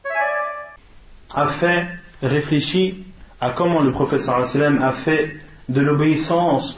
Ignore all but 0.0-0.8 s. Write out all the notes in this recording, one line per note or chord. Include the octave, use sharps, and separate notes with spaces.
C#5
E5
G#5
D5